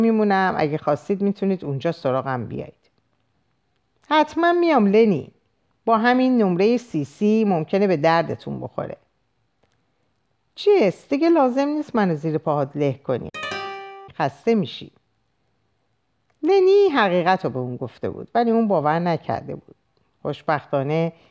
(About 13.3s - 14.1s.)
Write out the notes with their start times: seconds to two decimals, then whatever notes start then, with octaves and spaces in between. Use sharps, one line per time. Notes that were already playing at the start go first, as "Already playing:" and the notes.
13.34 D#5
13.43 D5
13.51 G4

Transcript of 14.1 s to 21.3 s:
خسته میشی. لنی حقیقت رو به اون گفته بود ولی اون باور نکرده بود. خوشبختانه